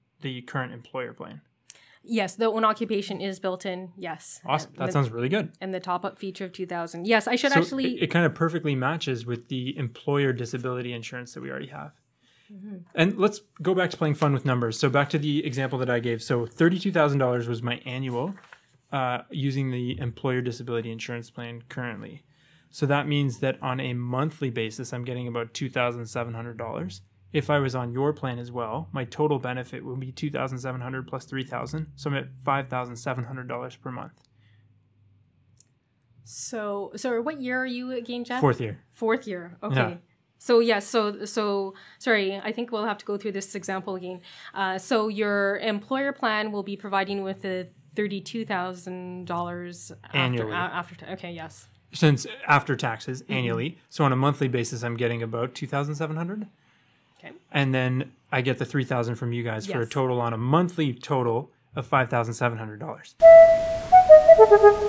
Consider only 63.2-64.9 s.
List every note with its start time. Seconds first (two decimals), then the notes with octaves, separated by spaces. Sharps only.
63.22 E5
63.92 F#5
64.09 D#5
64.27 E5
64.38 A4
64.50 G#4
64.62 G#4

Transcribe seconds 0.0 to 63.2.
the current employer plan. Yes, the own occupation is built in. Yes. Awesome. That the, sounds really good. and the top up feature of 2000. Yes, I should So actually. it, it kind of perfectly matches with the employer disability insurance that we already have. And let's go back to playing fun with numbers. So back to the example that I gave. So thirty-two thousand dollars was my annual uh, using the employer disability insurance plan currently. So that means that on a monthly basis, I'm getting about two thousand seven hundred dollars. If I was on your plan as well, my total benefit would be two thousand seven hundred plus three thousand. So I'm at five thousand seven hundred dollars per month. so, so what year are you again, Jeff? Fourth year. Fourth year. Okay. Yeah. So yes, so so sorry, I think we'll have to go through this example again. Uh, so your employer plan will be providing with the thirty-two thousand dollars Annually. After, after okay, yes. since after taxes annually. So on a monthly basis, I'm getting about two thousand seven hundred, Okay. and then I get the three thousand from you guys for a total on a monthly total of five thousand seven hundred dollars.